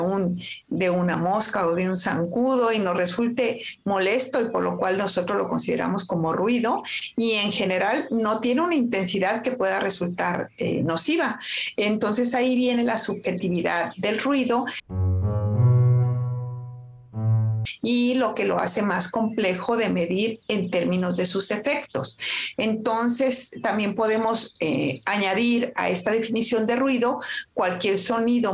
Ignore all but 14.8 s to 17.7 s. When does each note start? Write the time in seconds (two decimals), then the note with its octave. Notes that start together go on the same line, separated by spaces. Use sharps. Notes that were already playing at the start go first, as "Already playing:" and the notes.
14.90 F#2
15.22 G#2
15.55 B2
17.14 A2